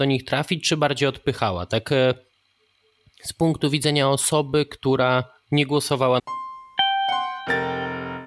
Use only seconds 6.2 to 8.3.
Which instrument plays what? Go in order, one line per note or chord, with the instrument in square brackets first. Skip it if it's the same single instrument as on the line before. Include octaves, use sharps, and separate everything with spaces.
[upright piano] C6
[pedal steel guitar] G5
[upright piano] F#5 C6
F1 A#4 A6